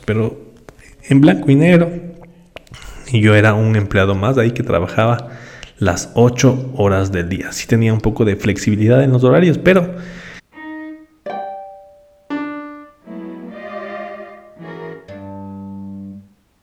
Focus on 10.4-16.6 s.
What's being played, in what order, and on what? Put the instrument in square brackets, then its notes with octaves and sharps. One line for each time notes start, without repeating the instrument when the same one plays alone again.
[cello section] D#4
[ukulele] D5 G5
[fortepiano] D4
[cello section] F#3 G#3 A3 B3 E4
G#3 F4 G4 D5 D#5 F5
E3 C#4 F#4 G#4 A#4
[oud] G2 D4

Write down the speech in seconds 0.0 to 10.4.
pero en blanco y negro. Yo era un empleado más ahí que trabajaba las 8 horas del día. Sí tenía un poco de flexibilidad en los horarios, pero